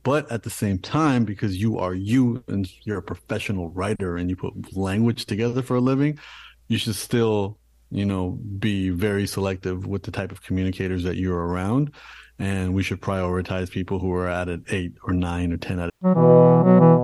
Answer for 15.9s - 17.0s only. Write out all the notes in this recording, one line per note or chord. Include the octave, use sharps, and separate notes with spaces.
F#3
B2 E3
B2 F#3
E3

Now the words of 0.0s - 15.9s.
But at the same time, because you are you and you're a professional writer and you put language together for a living, you should still you know, be very selective with the type of communicators that you're around. And we should prioritize people who are at an eight or nine or 10 out